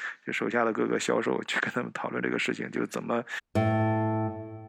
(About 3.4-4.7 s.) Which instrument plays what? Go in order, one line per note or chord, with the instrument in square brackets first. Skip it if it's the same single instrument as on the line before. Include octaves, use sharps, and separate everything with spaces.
[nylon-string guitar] A2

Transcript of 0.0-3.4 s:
就手下的各个销售去跟他们讨论这个事情，就怎么